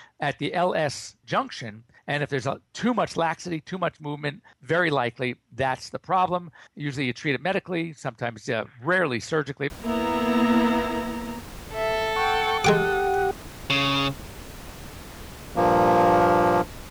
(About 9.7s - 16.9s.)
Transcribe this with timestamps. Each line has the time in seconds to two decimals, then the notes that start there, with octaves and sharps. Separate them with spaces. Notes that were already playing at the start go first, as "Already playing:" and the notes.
9.82 A#3 B3 E4 A#5
11.75 A4 E5
12.16 F#5 G5 C#6
12.65 G#3 G4 F#5 G5 D6 D#6
13.70 C#3
15.56 G2 A#2 F3 A#3